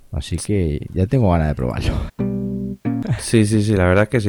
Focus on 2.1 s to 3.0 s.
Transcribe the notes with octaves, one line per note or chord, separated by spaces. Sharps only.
B1 B2 G3
A#2 A#3 C#4